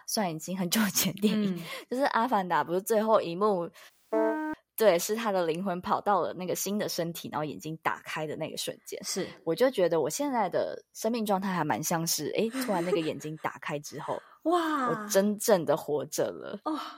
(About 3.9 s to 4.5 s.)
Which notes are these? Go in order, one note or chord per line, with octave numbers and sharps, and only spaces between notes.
A3 D#4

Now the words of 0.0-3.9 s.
虽然已经很久以前电影，嗯、就是《阿凡达》不是最后一幕，